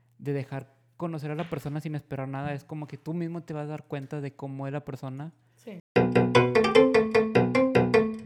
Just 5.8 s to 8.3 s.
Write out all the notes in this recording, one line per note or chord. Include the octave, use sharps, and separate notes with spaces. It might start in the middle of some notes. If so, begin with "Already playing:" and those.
B1
B1
B2 B4
A3
G4
C4 A4
A3
A3
B1
C4
B1
A3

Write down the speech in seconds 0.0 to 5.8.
de dejar conocer a la persona sin esperar nada, es como que tú mismo te vas a dar cuenta de cómo es la persona, Sí.